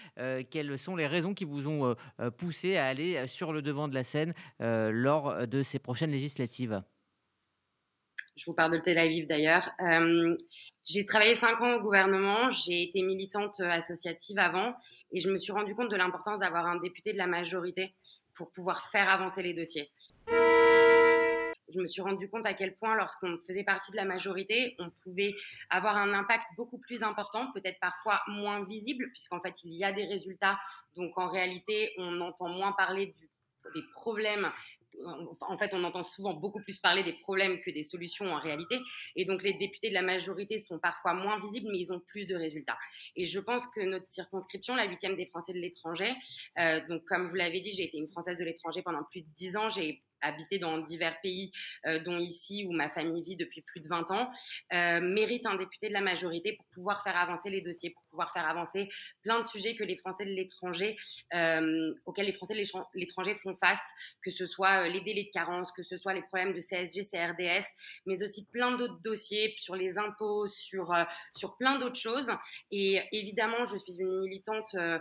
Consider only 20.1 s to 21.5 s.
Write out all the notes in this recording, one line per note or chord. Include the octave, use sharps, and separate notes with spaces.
E4 A#4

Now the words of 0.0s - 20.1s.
quelles sont les raisons qui vous ont poussé à aller sur le devant de la scène lors de ces prochaines législatives je vous parle de Tel Aviv d'ailleurs. Euh, j'ai travaillé cinq ans au gouvernement, j'ai été militante associative avant et je me suis rendu compte de l'importance d'avoir un député de la majorité pour pouvoir faire avancer les dossiers.